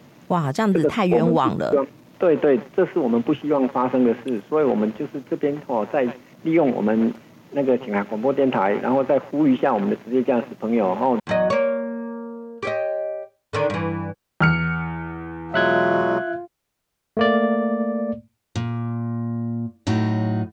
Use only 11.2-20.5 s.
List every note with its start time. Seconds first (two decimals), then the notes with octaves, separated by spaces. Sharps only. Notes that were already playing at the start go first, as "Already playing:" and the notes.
11.27 E2 F#3 D#5
11.50 A#3 C#5
12.63 G4 C#5 D#5
13.53 D3 D#3 D4
13.70 G2 E3
14.41 E2 F6 C#7
15.54 B2 F#3 G#3 F4 E5 F#6 G#6
17.17 A3 A#3 D5
18.56 A#2
19.87 A2 F#3 D#4 F#4